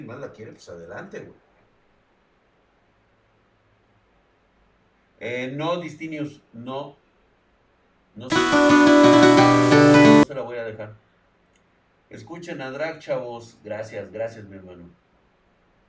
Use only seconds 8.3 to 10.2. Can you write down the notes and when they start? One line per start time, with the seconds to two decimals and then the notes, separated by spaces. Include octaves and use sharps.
8.31 B3 E4 F#4
8.52 D4
8.69 B3 D4
8.87 E4
9.03 B2 F#4
9.13 E4
9.22 F#4
9.37 B2 G4
9.71 D3 A4
9.94 B4
10.05 A3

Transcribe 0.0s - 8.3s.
más la quiere, pues adelante, güey. Eh, no, Distinius, no. No